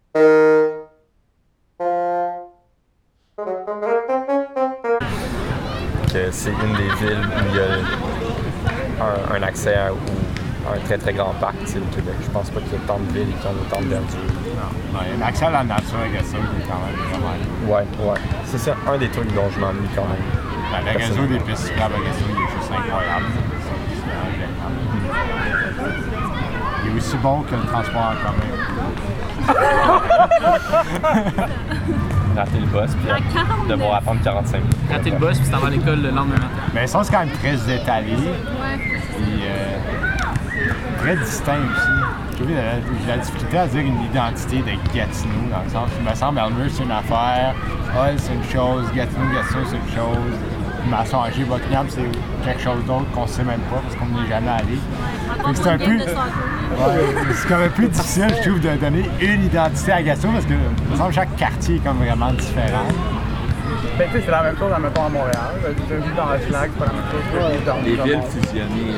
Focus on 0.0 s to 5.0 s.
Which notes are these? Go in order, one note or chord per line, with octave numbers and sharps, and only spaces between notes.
D#3
F3
G#3
F#3
G#3
G#3
A#3
C4
C#4
C4
A#3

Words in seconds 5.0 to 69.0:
Que c'est une des villes où il y a un, un accès à, un très très grand parc tu sais, au Québec. Je pense pas qu'il y ait tant de villes qui ont autant de verdure. Non, il y a l'accès à la nature à Gatineau qui est quand même vraiment. Ouais, ouais. C'est ça, un des trucs dont je m'ennuie quand même. Ben, le réseau des pistes cyclables à Gatineau, il est juste incroyable. Il est aussi bon que le transport en commun. Rater le boss, puis À 40 devoir attendre 45 minutes. Rater le boss, puis t'en vas à l'école le lendemain matin. Mais ils sont quand même très étalés. Ouais. Puis euh, très distincts aussi. Que J'ai la difficulté à dire une identité de Gatineau, dans le sens où il me semble Elmer c'est une affaire, Hull c'est une chose, Gatineau, Gatineau c'est une chose, Massanger, Buckingham c'est quelque chose d'autre qu'on sait même pas parce qu'on n'est jamais allé. C'est un peu. Ouais, c'est comme un peu difficile, je trouve, de donner une identité à Gatineau parce que, que chaque quartier est comme vraiment différent. Ben, tu sais, c'est la même chose, admettons, à Montréal. Je vis dans la Schlag, c'est pas la même chose dans Les dans- villes fusionnées,